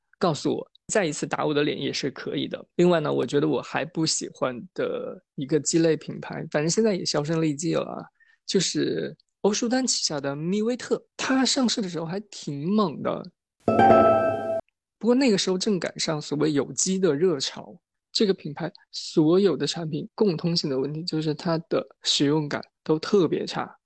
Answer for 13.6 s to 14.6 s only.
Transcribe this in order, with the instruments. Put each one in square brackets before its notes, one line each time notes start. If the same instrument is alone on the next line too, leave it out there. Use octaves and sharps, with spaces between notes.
[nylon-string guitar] E5
G5
E5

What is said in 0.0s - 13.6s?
告诉我，再一次打我的脸也是可以的。另外呢，我觉得我还不喜欢的一个鸡肋品牌，反正现在也销声匿迹了，就是欧舒丹旗下的蜜威特，它上市的时候还挺猛的。